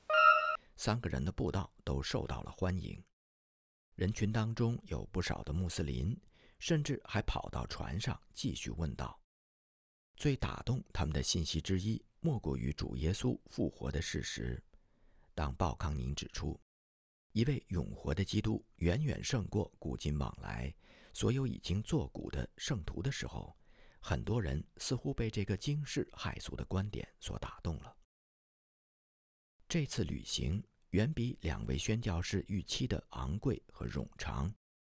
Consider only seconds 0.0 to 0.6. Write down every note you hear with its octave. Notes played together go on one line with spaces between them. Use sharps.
D#5 E6 F6